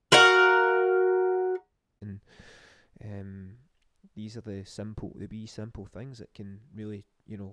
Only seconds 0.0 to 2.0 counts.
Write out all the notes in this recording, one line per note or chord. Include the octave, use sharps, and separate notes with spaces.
F#4 A#4 F5 F#5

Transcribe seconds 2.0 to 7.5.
and um, these are the simple, the wee simple things that can really, you know,